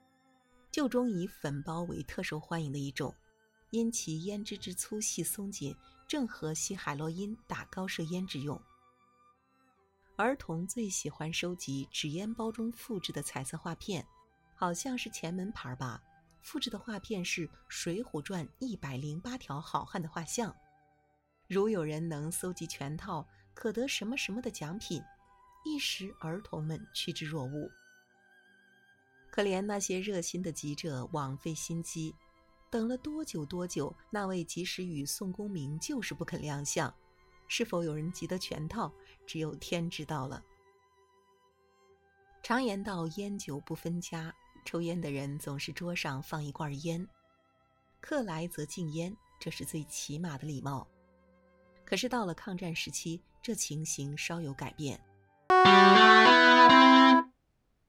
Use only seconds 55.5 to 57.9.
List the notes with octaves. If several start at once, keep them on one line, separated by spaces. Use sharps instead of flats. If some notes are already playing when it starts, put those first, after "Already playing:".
Already playing: F#4
G3
A3
B3 E4
C4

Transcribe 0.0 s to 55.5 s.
旧中以粉包为特受欢迎的一种，因其胭脂之粗细松紧，正合吸海洛因打高射烟之用。儿童最喜欢收集纸烟包中复制的彩色画片，好像是前门牌吧，复制的画片是《水浒传》一百零八条好汉的画像。如有人能搜集全套，可得什么什么的奖品。一时儿童们趋之若鹜。可怜那些热心的记者枉费心机，等了多久多久，那位及时雨宋公明就是不肯亮相。是否有人集得全套，只有天知道了。常言道：“烟酒不分家。”抽烟的人总是桌上放一罐烟，客来则敬烟，这是最起码的礼貌。可是到了抗战时期，这情形稍有改变。